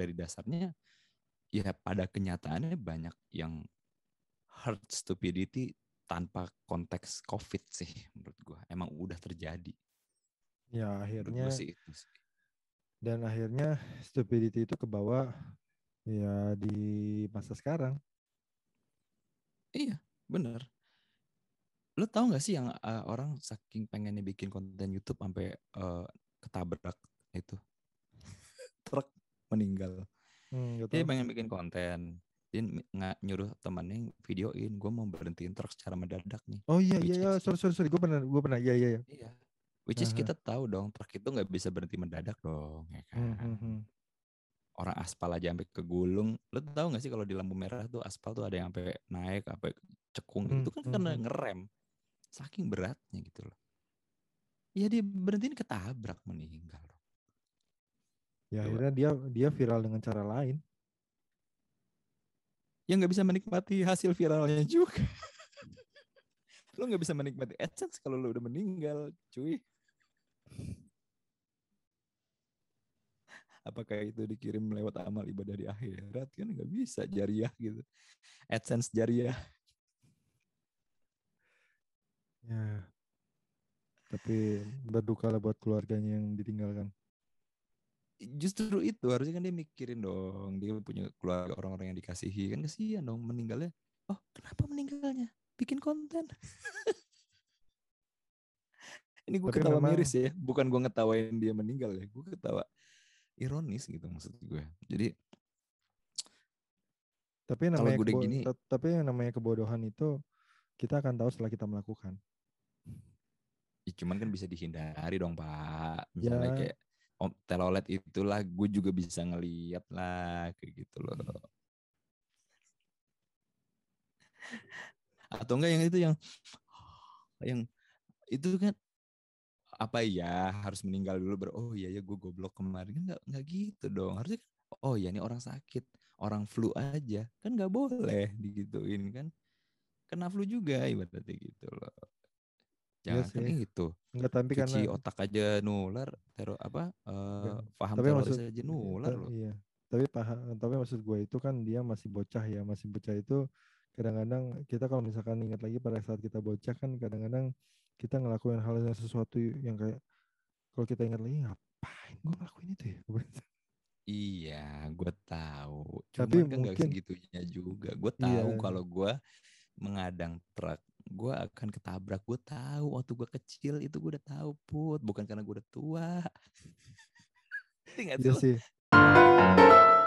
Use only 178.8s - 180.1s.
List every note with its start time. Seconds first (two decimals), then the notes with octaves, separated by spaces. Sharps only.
178.92 G1 D3 C6 F6
179.15 F4 B4 F#5
179.38 F#2
179.57 C#4 A4 A#4 C5
179.69 E5 E6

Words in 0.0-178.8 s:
dari dasarnya ya pada kenyataannya banyak yang herd stupidity tanpa konteks covid sih menurut gua emang udah terjadi. Ya akhirnya sih itu sih. dan akhirnya stupidity itu kebawa ya di masa sekarang. Iya, bener. Lo tau gak sih yang uh, orang saking pengennya bikin konten YouTube sampai uh, ketabrak itu truk meninggal. Hmm, Dia pengen bikin konten. Dia nggak nyuruh temannya videoin. Gue mau berhentiin truk secara mendadak nih. Oh iya which iya iya sorry sorry sorry gue pernah gue pernah iya iya iya. Iya. Which is Aha. kita tahu dong truk itu nggak bisa berhenti mendadak dong, ya kan? Hmm, hmm, hmm. Orang aspal aja sampai kegulung. Lo tahu nggak sih kalau di lampu merah tuh aspal tuh ada yang sampai naik, sampai cekung. Hmm, Itu kan hmm, karena hmm. ngerem. Saking beratnya gitu loh. Ya dia berhentiin ketabrak meninggal. Ya Coba. akhirnya dia dia viral dengan cara lain. Ya nggak bisa menikmati hasil viralnya juga. lo nggak bisa menikmati AdSense kalau lo udah meninggal, cuy. Apakah itu dikirim lewat amal ibadah di akhirat kan nggak bisa jariah gitu. AdSense jariah. Ya. Tapi berduka lah buat keluarganya yang ditinggalkan. Justru itu harusnya kan dia mikirin dong. Dia punya keluarga orang-orang yang dikasihi kan kesian dong meninggalnya. Oh kenapa meninggalnya? Bikin konten. Ini gue ketawa memang- miris ya. Bukan gue ngetawain dia meninggal ya. Gue ketawa ironis gitu maksud gue. Jadi Tapi yang namanya gue gini- ta- tapi yang namanya kebodohan itu kita akan tahu setelah kita melakukan. Ya, cuman kan bisa dihindari dong Pak. Misalnya Ya. kayak om telolet itulah gue juga bisa ngeliat lah kayak gitu loh. Atau enggak yang itu yang yang itu kan apa ya harus meninggal dulu baru oh iya ya gue goblok kemarin. Kan nggak nggak gitu dong. Harusnya kan oh ya ini orang sakit orang flu aja. Kan nggak boleh digituin kan. Kena flu juga ibaratnya gitu loh. Iya jangan kan sih. itu Enggak tapi cuci karena otak aja nular teror apa Enggak. paham Tapi teroris maksud- aja nular Ta- loh. Iya. Tapi paham, tapi maksud gue itu kan dia masih bocah ya, masih bocah itu kadang-kadang kita kalau misalkan ingat lagi pada saat kita bocah kan kadang-kadang kita ngelakuin hal yang sesuatu yang kayak kalau kita ingat lagi ngapain gue ngelakuin itu ya? Iya, gue tahu. Tapi Cuman kan mungkin- segitunya juga. Gue Iya. tahu kalau gue mengadang truk, gue akan ketabrak. Gue tahu waktu gue kecil itu gue udah tahu put, bukan karena gue udah tua. Ingat Iya sih.